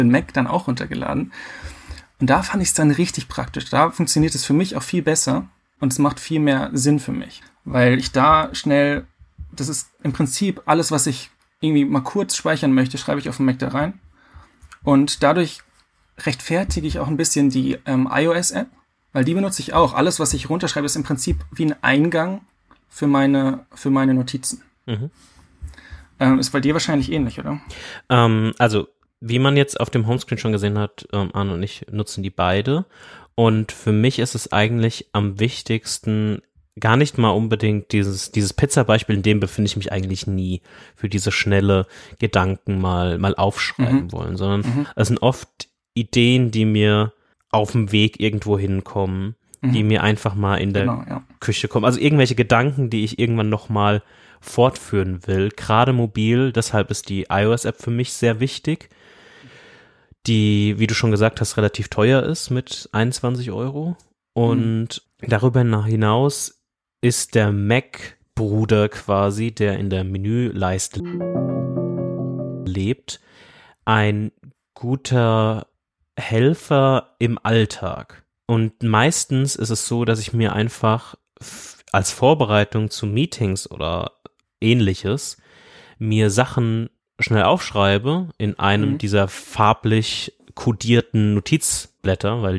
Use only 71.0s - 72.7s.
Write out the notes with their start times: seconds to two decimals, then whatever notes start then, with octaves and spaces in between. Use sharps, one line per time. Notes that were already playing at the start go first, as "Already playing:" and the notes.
Already playing: F3
71.13 F3
71.20 C#5
71.35 C3 D5
71.49 C#5
71.56 C3
71.76 F3 D5
71.97 C3 C#5
72.18 C3 C#5
72.39 F3 D5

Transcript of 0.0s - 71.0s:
den Mac dann auch runtergeladen. Und da fand ich es dann richtig praktisch. Da funktioniert es für mich auch viel besser und es macht viel mehr Sinn für mich, weil ich da schnell, das ist im Prinzip alles, was ich irgendwie mal kurz speichern möchte, schreibe ich auf dem Mac da rein. Und dadurch rechtfertige ich auch ein bisschen die ähm, iOS-App, weil die benutze ich auch. Alles, was ich runterschreibe, ist im Prinzip wie ein Eingang für meine, für meine Notizen. Mhm. Ähm, ist bei dir wahrscheinlich ähnlich, oder? Ähm, also, wie man jetzt auf dem Homescreen schon gesehen hat, ähm, Arne und ich nutzen die beide. Und für mich ist es eigentlich am wichtigsten, gar nicht mal unbedingt dieses, dieses Pizza-Beispiel, in dem befinde ich mich eigentlich nie für diese schnelle Gedanken mal, mal aufschreiben mhm. wollen, sondern mhm. es sind oft Ideen, die mir auf dem Weg irgendwo hinkommen die mhm. mir einfach mal in der genau, ja. Küche kommen. Also irgendwelche Gedanken, die ich irgendwann noch mal fortführen will. Gerade mobil, deshalb ist die iOS-App für mich sehr wichtig. Die, wie du schon gesagt hast, relativ teuer ist mit 21 Euro. Und mhm. darüber hinaus ist der Mac-Bruder quasi, der in der Menüleiste